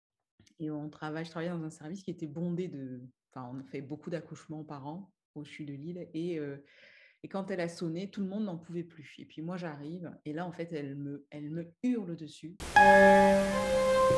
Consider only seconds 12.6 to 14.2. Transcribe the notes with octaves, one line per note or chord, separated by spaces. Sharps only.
G3 G#5
C5